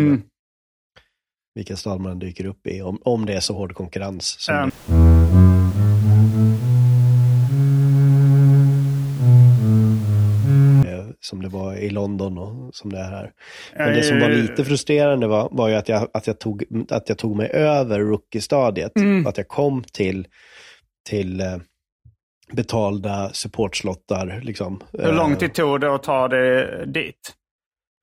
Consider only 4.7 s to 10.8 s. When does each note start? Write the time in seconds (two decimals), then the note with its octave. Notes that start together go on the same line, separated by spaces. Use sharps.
4.90 E2
5.33 F#2
5.75 G#2
6.04 A2
6.32 A2
6.61 B2
7.47 C#3
9.18 B2
9.59 A2
10.03 G#2
10.45 C#3